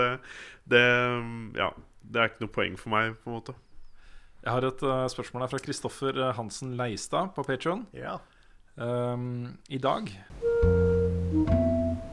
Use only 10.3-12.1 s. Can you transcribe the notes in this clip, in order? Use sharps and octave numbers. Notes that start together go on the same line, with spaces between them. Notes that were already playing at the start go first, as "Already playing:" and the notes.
A#4
F2
D#4
F2 B3 E5